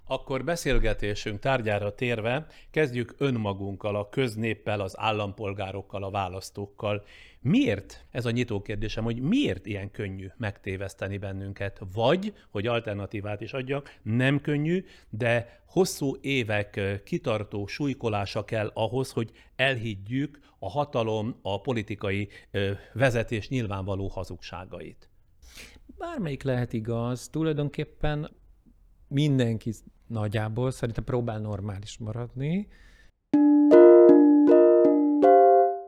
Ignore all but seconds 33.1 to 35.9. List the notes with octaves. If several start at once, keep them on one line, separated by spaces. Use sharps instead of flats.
D4
F4 A#4 D#5
D4
F4 A#4 D#5
D4
G4 C5 F5